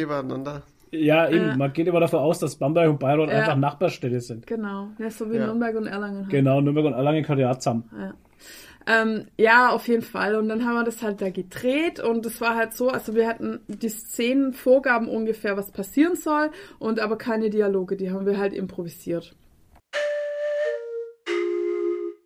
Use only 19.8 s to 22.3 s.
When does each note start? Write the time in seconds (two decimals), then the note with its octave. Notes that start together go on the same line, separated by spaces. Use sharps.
19.94 D5
20.65 A#4
21.27 F4 G#4